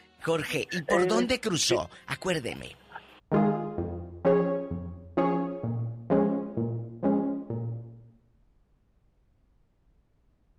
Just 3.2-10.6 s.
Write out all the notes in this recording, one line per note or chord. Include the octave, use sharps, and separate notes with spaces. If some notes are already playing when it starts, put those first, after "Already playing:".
D#3 G#3 F4 G#4
F2
F3 C#4 G#4 C#5
F2
F3 C#4 G#4 C#5
A#2
F3 G#3 C#4
A#2
F3 G#3 C#4
A#2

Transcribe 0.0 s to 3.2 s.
Jorge, ¿y por Eh, dónde cruzó? Acuérdeme.